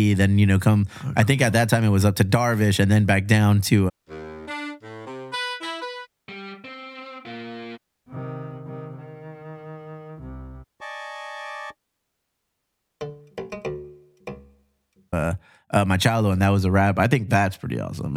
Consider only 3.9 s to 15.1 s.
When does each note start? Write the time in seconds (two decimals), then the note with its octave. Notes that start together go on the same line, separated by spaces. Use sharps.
4.09 D#2
4.48 D4
4.83 A2
5.06 C3
5.32 B4
5.61 E4
5.82 B4
6.29 G3
6.64 C4
7.25 A#3 F4
8.09 C3 D#3
8.66 C3 D#3
8.98 D#3
10.17 C2 C3
10.81 D5 D#5 G#5 A5 C#6 D6
13.01 D3
13.38 A1
13.52 G#3
13.65 D2
14.27 C#2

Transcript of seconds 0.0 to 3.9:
Then you know come. I think at that time it was up to Darvish and then back down to